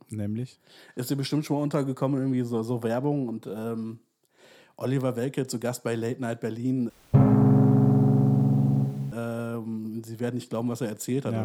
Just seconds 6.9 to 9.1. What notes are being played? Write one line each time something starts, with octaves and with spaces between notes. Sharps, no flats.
A#2 C#3 G#3 C4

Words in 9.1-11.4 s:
Ähm, Sie werden nicht glauben, was er erzählt hat Ja.